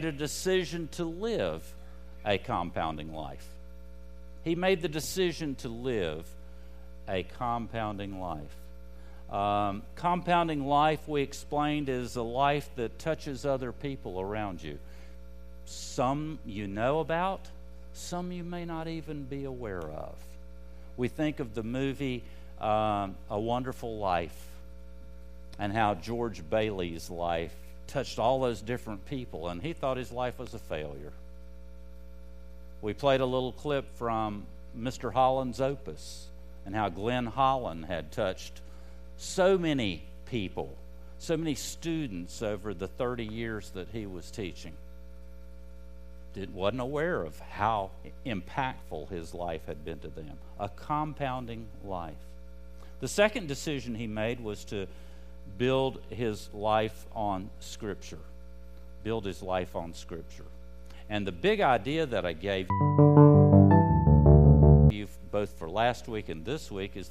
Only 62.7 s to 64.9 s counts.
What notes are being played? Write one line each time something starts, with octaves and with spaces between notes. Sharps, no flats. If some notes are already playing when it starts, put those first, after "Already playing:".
Already playing: G2 B5
D3
D3
D3
G2
G2
E3 A5
D2
D2
D2
C#3
D2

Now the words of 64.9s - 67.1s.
you both for last week and this week is